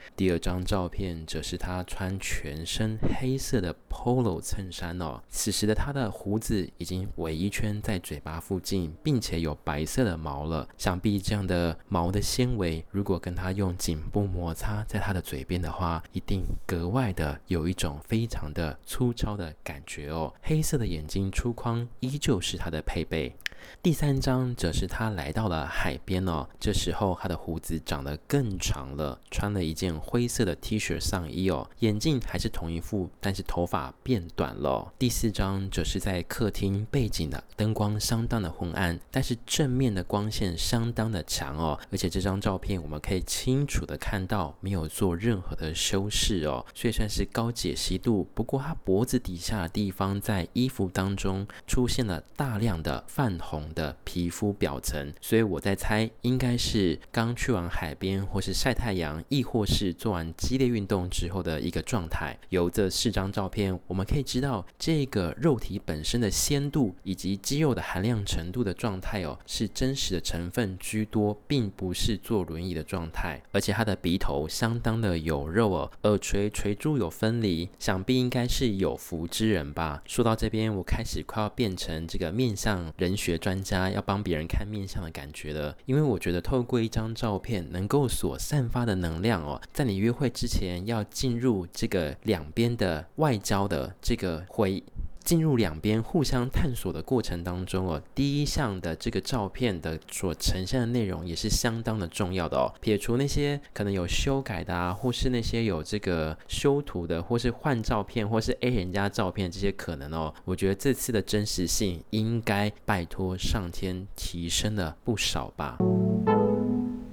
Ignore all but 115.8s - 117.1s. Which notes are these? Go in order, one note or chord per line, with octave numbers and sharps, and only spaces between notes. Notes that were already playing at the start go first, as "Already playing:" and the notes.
Already playing: A2 F#3 A3
A2 G#3 B3 A4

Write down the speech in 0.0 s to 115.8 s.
第二张照片则是他穿全身黑色的 polo 衬衫哦，此时的他的胡子已经围一圈在嘴巴附近。并且有白色的毛了，想必这样的毛的纤维，如果跟他用颈部摩擦在他的嘴边的话，一定格外的有一种非常的粗糙的感觉哦。黑色的眼睛粗框依旧是他的配备。第三张则是他来到了海边哦，这时候他的胡子长得更长了，穿了一件灰色的 T 恤上衣哦，眼镜还是同一副，但是头发变短了。第四张则是在客厅背景的灯光相当的昏暗，但是正面的光线相当的强哦，而且这张照片我们可以清楚的看到没有做任何的修饰哦，所以算是高解析度。不过他脖子底下的地方在衣服当中出现了大量的泛红。的皮肤表层，所以我在猜，应该是刚去完海边，或是晒太阳，亦或是做完激烈运动之后的一个状态。由这四张照片，我们可以知道，这个肉体本身的鲜度以及肌肉的含量程度的状态哦，是真实的成分居多，并不是坐轮椅的状态。而且他的鼻头相当的有肉哦，耳垂垂珠有分离，想必应该是有福之人吧。说到这边，我开始快要变成这个面相人学专家，要帮别人看面相的感觉了。因为我觉得透过一张照片能够所散发的能量哦，在你约会之前要进入这个两边的外交的这个会。进入两边互相探索的过程当中哦，第一项的这个照片的所呈现的内容也是相当的重要的哦。撇除那些可能有修改的啊，或是那些有这个修图的，或是换照片，或是 A 人家照片这些可能哦，我觉得这次的真实性应该拜托上天提升了不少吧。